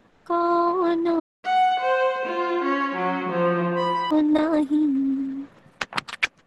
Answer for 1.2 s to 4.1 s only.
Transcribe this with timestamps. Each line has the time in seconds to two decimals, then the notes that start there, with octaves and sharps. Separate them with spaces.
1.45 F#5
1.80 C5
2.26 F4
2.64 C#4
2.96 F#3
3.30 F3
3.77 B5